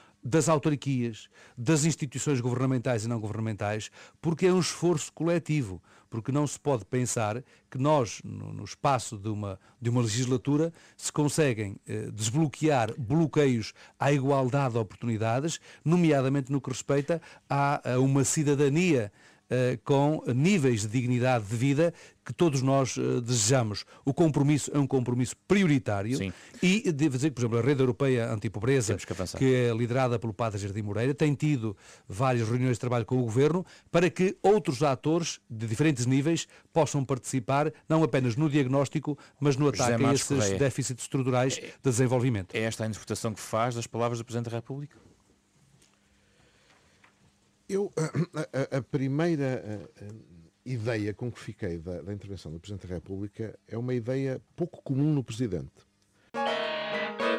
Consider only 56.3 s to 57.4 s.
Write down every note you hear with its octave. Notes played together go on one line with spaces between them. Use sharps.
A#3 C#5 G#5
A3 A#4 D#5 E5 F#5
A#5
G#3 A#4 B6
A#3 A4 B4 C#5 D#5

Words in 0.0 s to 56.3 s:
das autarquias, das instituições governamentais e não governamentais, porque é um esforço coletivo, porque não se pode pensar que nós, no, no espaço de uma, de uma legislatura, se conseguem eh, desbloquear bloqueios à igualdade de oportunidades, nomeadamente no que respeita a, a uma cidadania com níveis de dignidade de vida que todos nós uh, desejamos. O compromisso é um compromisso prioritário Sim. e devo dizer que, por exemplo, a Rede Europeia Antipobreza, que, que, é liderada pelo Padre Jardim Moreira, tem tido várias reuniões de trabalho com o Governo para que outros atores de diferentes níveis possam participar, não apenas no diagnóstico, mas no ataque a esses Correia. déficits estruturais de desenvolvimento. É esta a interpretação que faz das palavras do Presidente da República? Eu, a, a, primeira ideia com que fiquei da, da, intervenção do Presidente da República é uma ideia pouco comum no Presidente.